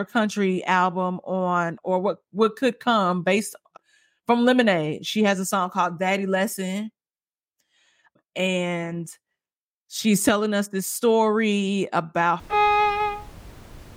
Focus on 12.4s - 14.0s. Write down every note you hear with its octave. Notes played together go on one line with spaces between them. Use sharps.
G#4